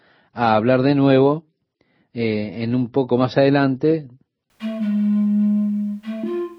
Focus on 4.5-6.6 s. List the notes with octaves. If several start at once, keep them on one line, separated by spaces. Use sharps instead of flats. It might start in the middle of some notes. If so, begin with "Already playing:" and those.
A3
G#3
A3
F4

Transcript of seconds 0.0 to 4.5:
a hablar de nuevo eh, en un poco más adelante,